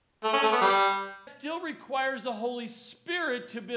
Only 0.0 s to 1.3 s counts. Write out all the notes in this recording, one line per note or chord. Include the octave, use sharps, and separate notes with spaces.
A3
C#4
A3
B3
G3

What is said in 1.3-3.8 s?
still requires the Holy Spirit to be